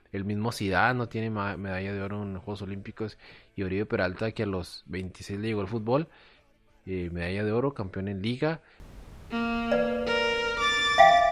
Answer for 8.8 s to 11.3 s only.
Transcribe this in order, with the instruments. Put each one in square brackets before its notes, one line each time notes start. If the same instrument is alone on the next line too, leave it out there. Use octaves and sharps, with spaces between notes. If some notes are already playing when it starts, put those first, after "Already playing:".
[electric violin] A#3
[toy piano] B4 D5
[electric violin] A#4
D6 A6
[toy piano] E5 F5 G5